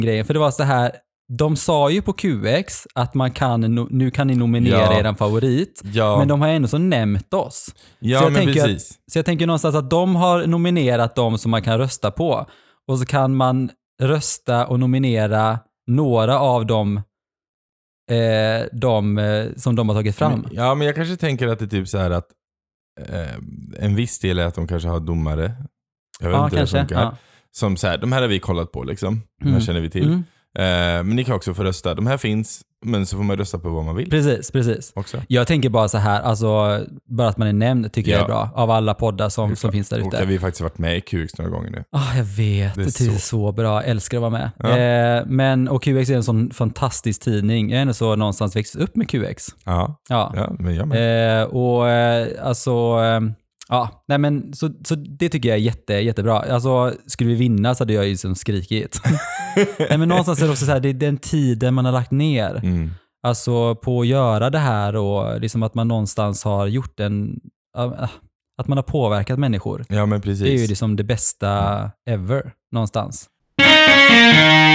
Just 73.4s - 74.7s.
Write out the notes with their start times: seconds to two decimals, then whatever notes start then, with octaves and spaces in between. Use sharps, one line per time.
73.59 C#4
73.65 D#4
73.88 C#4
74.10 A#3
74.32 D#3